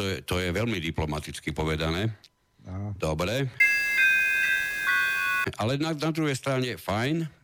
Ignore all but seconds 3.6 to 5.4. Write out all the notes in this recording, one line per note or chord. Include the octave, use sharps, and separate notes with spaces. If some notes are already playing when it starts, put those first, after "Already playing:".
Already playing: G#6 C7 E7
G6 C7 D#7
G6 B6 E7
C#6 F#6 B6